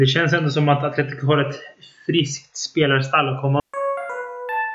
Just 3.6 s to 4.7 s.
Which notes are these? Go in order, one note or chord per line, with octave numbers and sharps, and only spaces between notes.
C#5
F5
B4
A5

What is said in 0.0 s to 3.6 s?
det känns ändå som att Atletico har ett friskt spelarstall att komma,